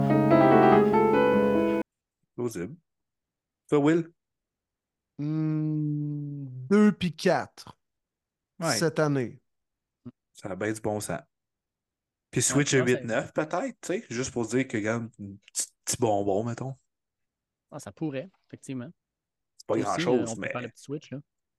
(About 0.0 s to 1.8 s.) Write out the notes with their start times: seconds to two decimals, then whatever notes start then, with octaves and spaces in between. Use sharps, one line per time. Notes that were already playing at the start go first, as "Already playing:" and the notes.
Already playing: C#3 G#3
0.10 A3 D#4
0.31 C4 E4
0.41 G4
0.51 A3 F#4
0.62 G4
0.72 G#3 G#4
0.92 F4 A4
1.13 C#4 B4
1.34 G#3
1.55 E4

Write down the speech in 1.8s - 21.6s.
Plausible. Toi, Will? Hmm, deux puis quatre. Cette année. Ça baisse du bon sens. Puis Switch à 8-9 peut-être, tu sais, juste pour dire que, regarde, un petit bonbon, mettons. Ah, ça pourrait, effectivement. Pas grand-chose, mais. Faire le petit Switch, là.